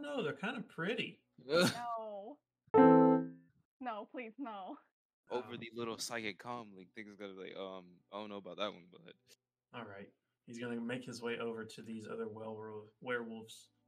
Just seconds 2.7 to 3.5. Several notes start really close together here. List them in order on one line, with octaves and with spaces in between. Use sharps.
A4 C4 E3